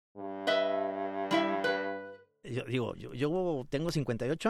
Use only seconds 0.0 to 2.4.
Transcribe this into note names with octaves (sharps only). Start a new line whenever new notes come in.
G2
B4 D#5 E5
G3 E4 E5
B4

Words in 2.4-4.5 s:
yo digo, yo, yo tengo 58